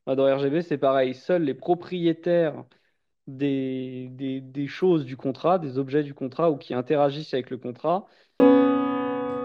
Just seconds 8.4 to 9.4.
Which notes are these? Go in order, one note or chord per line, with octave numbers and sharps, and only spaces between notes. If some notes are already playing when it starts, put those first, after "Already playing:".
Already playing: B3 C#4